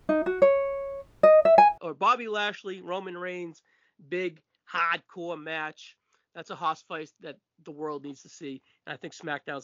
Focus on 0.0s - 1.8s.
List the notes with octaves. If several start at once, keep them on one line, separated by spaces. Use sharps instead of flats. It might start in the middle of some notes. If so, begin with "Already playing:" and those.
D#4
F#4
C#5
D#5
E5
G#5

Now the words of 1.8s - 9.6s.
or Bobby Lashley, Roman Reigns, big hardcore match. That's a hoss fight that the world needs to see, and I think SmackDown is